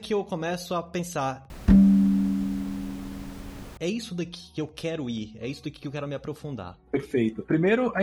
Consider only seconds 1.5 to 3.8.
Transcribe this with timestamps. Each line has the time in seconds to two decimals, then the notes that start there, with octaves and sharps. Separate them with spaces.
1.68 G3 C#4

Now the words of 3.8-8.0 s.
É isso daqui que eu quero ir? É isso daqui que eu quero me aprofundar? Perfeito. Primeiro, é